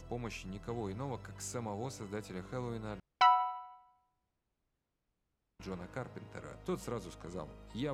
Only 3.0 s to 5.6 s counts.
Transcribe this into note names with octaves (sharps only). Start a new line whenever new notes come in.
F#5 B5 E6